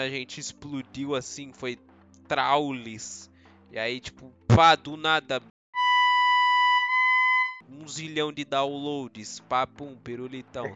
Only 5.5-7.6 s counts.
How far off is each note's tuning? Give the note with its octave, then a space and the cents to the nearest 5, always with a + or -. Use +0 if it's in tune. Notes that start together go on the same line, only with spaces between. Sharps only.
B5 +5
B5 +45